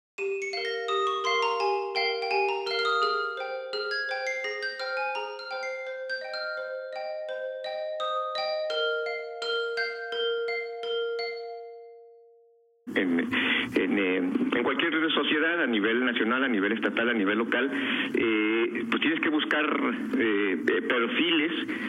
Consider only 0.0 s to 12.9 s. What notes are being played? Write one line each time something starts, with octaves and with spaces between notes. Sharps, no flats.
G4 D#7
C#7
A#4 F5
A#6
G4 D#6
C#6
A#4 F5 C6
A#5
G4 G#5
A#4 F5 G5
G5
G4 G#5
A#5
A#4 F5 F6
F6
D#6
G#4 F6
C5 G5
G#4 F6
G#6
C5 G5
C7
G#4 A#6
G6
C5 G5 F6
G#5
G#4 A#5
F6
C5 G5
C7
C5
G6
D#5 G5
F6
C5
D#5 G5
C5
D#5 G5
C5 D#6
D#5 G5
A#4 F6
F5
A#4 F6
F5 G6
A#4
F5
A#4
F5